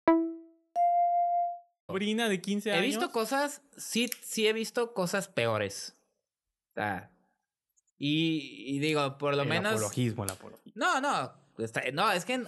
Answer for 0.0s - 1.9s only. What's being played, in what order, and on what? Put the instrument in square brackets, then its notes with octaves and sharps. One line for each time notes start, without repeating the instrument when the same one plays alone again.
[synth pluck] E4
[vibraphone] F5